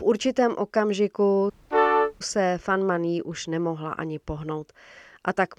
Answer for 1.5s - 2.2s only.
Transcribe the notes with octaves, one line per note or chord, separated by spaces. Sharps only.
D4 F#4 A4 D5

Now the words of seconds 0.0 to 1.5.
určitém okamžiku